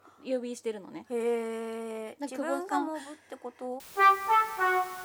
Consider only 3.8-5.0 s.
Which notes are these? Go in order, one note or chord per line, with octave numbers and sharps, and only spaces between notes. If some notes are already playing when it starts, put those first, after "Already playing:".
G4
A4
F#4